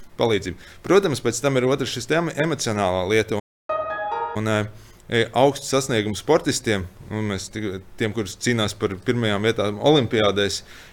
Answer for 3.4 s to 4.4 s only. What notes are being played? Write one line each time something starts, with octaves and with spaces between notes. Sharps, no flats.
D#5 D#6
G#5 G#6
A#4 A#5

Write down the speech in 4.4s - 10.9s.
Un, e, augstu sasniegumu sportistiem, mēs, tiem, kurus cīnās par pirmajām vietām Olimpijādēs,